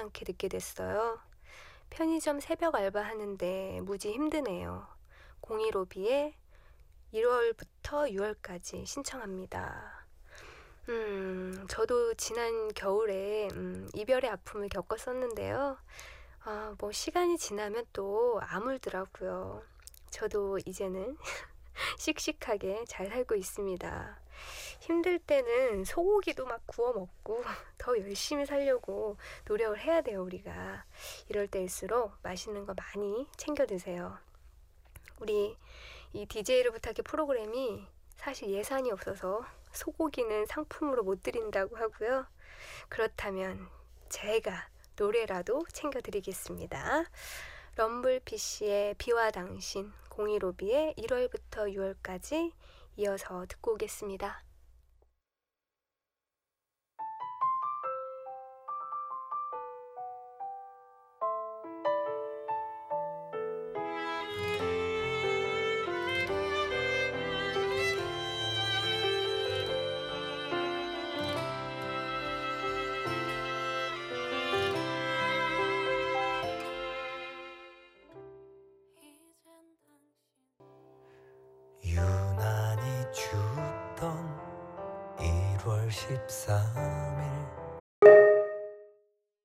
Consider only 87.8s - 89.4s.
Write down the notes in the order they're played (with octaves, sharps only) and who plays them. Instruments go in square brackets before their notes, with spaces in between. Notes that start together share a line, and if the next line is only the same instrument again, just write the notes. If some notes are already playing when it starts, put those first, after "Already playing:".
[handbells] G#4 D#5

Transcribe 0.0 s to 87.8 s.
않게 듣게 됐어요. 편의점 새벽 알바 하는데 무지 힘드네요. 015B에 1월부터 6월까지 신청합니다. 음, 저도 지난 겨울에 음, 이별의 아픔을 겪었었는데요. 아, 뭐 시간이 지나면 또 아물더라고요. 저도 이제는 씩씩하게 잘 살고 있습니다. 힘들 때는 소고기도 막 구워 먹고 더 열심히 살려고 노력을 해야 돼요, 우리가. 이럴 때일수록 맛있는 거 많이 챙겨 드세요. 우리 이 DJ를 부탁해 프로그램이 사실 예산이 없어서 소고기는 상품으로 못 드린다고 하고요. 그렇다면 제가 노래라도 챙겨드리겠습니다. 럼블피쉬의 비와 당신, 015B의 1월부터 6월까지 이어서 듣고 오겠습니다. 13일